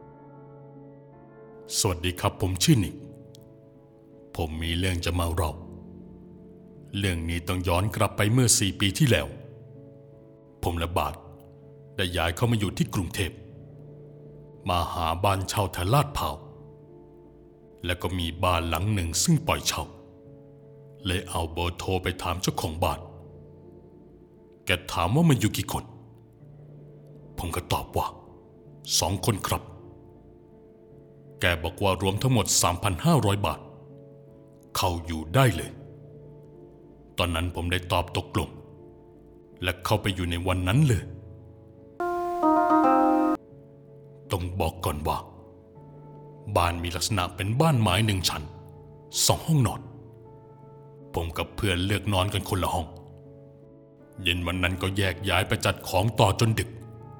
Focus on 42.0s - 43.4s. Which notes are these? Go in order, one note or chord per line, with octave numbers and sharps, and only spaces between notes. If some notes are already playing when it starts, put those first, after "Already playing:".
Already playing: F4
D#4
F4
D#4
C4